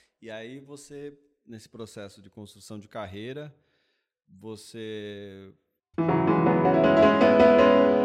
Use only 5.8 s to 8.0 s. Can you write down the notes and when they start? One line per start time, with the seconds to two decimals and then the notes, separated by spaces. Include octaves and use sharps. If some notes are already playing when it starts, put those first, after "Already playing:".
5.98 E3
6.08 C#3 F#3
6.27 E3 G#3
6.46 F#3 B3
6.65 C#4 F#4
6.74 E4
6.84 G#3 C#4
6.97 E4
7.02 G#3 C#4
7.21 B3 E4
7.40 B3 E4
7.58 G#3 C#4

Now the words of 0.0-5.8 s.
E aí, você, nesse processo de construção de carreira, você